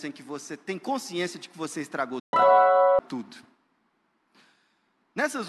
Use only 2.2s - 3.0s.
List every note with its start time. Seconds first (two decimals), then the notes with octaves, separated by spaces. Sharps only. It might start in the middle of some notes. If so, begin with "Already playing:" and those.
2.33 B5
2.36 E5
2.39 F#5
2.42 C#5